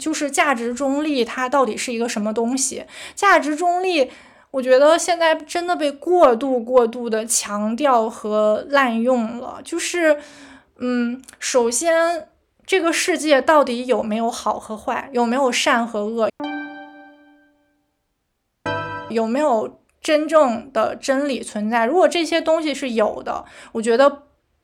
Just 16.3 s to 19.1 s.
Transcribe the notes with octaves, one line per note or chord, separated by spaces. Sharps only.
D4 G5
G#1 D4 E4 B4 E6 G6